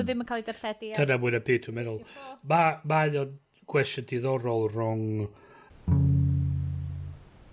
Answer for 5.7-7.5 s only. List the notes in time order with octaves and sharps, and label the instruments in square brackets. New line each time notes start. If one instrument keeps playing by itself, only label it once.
[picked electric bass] F2 C#3